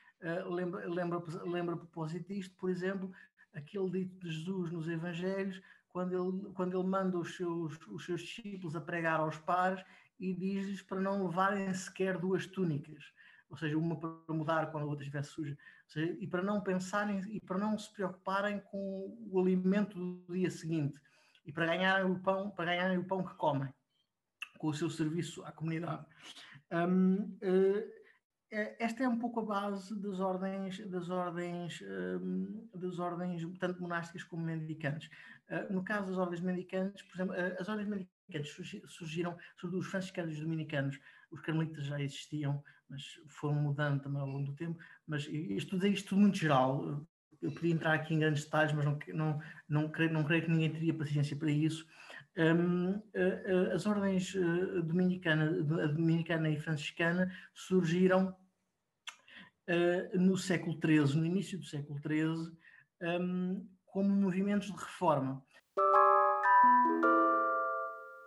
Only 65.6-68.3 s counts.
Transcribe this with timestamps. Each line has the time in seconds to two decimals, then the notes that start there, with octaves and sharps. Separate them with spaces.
65.77 G4 D5 D6 E6
65.93 D5 G#5 C6 C#6 D#6 G#6
66.43 B5 G6 A6
66.63 B3
66.85 E4 G#4
67.03 A4 C5 E5 D6 F6